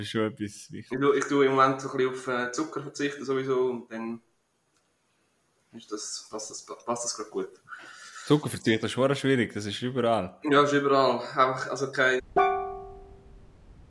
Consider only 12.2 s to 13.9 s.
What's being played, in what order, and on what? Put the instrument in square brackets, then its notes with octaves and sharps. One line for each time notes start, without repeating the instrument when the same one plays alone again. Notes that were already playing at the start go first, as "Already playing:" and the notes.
[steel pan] G4 F5 F#5 C#6 D6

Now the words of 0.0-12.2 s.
ist schon etwas wichtig. Ich, tu- ich tue im Moment so ein bisschen auf äh, Zucker verzichten sowieso und dann ist das, passt das, passt das gerade gut. Zuckerverzicht ist schon schwierig, das ist überall. Ja, ist überall. Einfach, also kein,